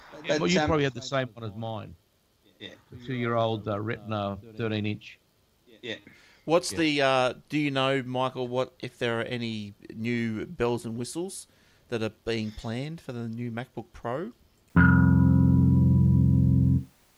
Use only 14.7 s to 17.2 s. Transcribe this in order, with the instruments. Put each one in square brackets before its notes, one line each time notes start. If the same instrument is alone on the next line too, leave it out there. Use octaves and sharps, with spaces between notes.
[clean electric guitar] C2 F2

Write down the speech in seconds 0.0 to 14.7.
But, well, you um, probably had the same one as mine. Yeah. The two-year-old uh, Retina 13-inch. Yeah. What's Yeah. the? Uh, do you know, Michael? What if there are any new bells and whistles that are being planned for the new MacBook Pro?